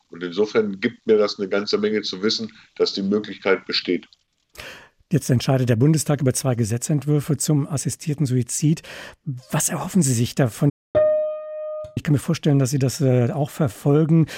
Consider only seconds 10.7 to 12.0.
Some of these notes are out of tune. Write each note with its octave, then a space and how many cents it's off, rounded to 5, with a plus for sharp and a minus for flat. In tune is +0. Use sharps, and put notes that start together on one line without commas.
D#5 -25